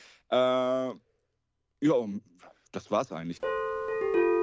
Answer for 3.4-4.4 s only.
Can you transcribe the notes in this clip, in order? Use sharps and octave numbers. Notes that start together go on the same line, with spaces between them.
A4 C5
A4
G4
F4 A4